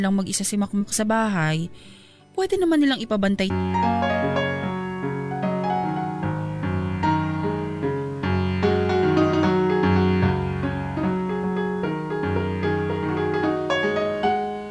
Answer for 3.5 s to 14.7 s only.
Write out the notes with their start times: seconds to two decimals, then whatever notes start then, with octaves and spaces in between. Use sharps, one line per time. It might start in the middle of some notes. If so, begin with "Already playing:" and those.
Already playing: F#2 F#3 G#5
3.74 A#5
3.83 A#3 G#5
4.02 C#5
4.10 D#5
4.22 C#3
4.36 C#5
4.63 F#3
5.03 C#3
5.31 F#5
5.42 F#3 D#5
5.64 G#5
5.70 F#5
5.83 D#3
5.96 F#5
6.23 G#1
6.63 F#2
7.03 D#3 A#5
7.43 G#3
7.83 C#3
8.23 F#2
8.62 G#3 F#4
8.89 F#4
9.03 D#3
9.17 D#4
9.33 D#4
9.43 F#3 F#4
9.70 G#4
9.83 F#2
9.96 F#4
10.22 C#2 F#4
10.63 C#4
10.97 D#4
11.03 F#3 F#4
11.29 G#4
11.43 F#3
11.56 G#4
11.83 D#3 A#4
12.10 G#4
12.23 F#2
12.36 A#4
12.63 D#3 G#4
12.90 A#4
13.02 D#3
13.09 F#4
13.17 G#4
13.34 G#4
13.43 D#4 F#4
13.70 C#5
13.83 G#3
13.96 D#5
14.23 G#3 F#5